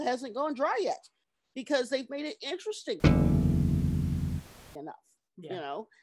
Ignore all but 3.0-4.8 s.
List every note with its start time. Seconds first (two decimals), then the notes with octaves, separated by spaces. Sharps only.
3.04 F#1 E2 D3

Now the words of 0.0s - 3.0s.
hasn't gone dry yet because they've made it interesting